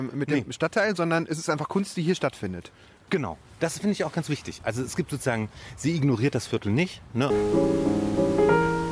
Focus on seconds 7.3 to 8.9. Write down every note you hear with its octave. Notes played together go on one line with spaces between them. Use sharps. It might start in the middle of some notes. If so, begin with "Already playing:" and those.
Already playing: G#2 G#4
E3 G3 C#4
G#2
E3 G3 C#4
G#4
E2 A#4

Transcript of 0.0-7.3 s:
mit dem Nee. Stadtteil, sondern es ist einfach Kunst, die hier stattfindet. Genau, das finde ich auch ganz wichtig. Also es gibt sozusagen, sie ignoriert das Viertel nicht, ne?